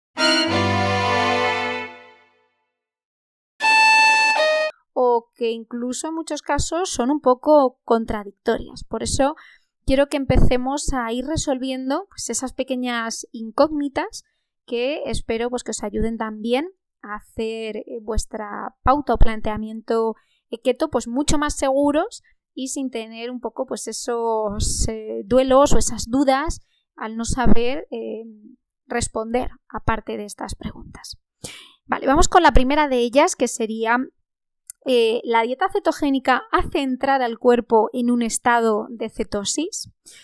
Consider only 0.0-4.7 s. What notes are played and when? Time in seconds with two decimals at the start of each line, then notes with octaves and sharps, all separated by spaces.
0.17 C4 D#4 E4 F6 F#6
0.48 G2 B3 F4 D5
1.06 A4 B4
3.62 A5
4.38 D#5